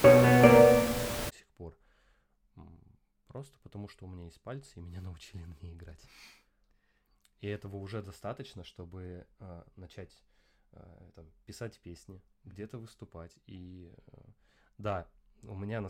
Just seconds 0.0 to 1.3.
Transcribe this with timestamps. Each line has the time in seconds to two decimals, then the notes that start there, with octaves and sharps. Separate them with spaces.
0.04 B2 C#5
0.24 B3
0.43 A#3 D5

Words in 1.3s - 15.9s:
сих пор? Просто потому, что у меня есть пальцы, и меня научили на ней играть. И этого уже достаточно, чтобы э, начать э, там, писать песни, где-то выступать. И э, да, у меня на